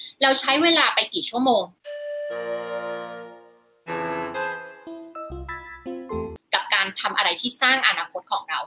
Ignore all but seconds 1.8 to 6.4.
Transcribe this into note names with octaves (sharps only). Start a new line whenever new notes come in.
D5
A#2 F3 A#4
F2 C#3 E3 A5
G#4 B4 C5 A5
E4
D#5 E6
C2 F4
B5 E6 G#6 A6 B6
C4 F4
E2 A3 G4 A4 C6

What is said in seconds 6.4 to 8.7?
กับการทำอะไรที่สร้างอนาคตของเรา